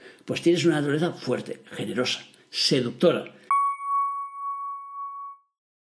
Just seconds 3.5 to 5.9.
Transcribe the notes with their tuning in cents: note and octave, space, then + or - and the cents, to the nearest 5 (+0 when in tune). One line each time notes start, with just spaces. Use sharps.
C#6 +15